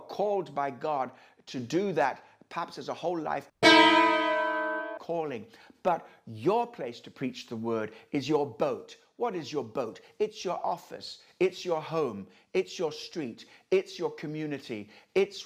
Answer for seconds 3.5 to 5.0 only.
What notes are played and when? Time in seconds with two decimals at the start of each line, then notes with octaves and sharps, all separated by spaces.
3.63 A3 D#4 E4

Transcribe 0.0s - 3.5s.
called by God to do that perhaps as a whole life